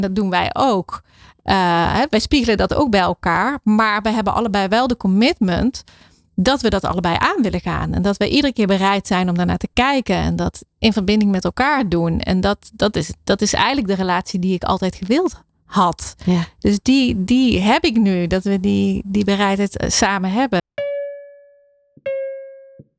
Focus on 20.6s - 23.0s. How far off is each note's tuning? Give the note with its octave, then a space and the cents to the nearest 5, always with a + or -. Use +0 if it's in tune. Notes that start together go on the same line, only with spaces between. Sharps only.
C#5 +45
C#5 -45